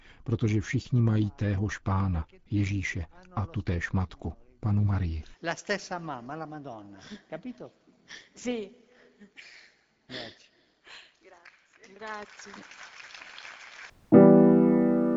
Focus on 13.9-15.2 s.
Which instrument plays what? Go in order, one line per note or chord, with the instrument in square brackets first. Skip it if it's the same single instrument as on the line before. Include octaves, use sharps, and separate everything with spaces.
[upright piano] E3 G3 B3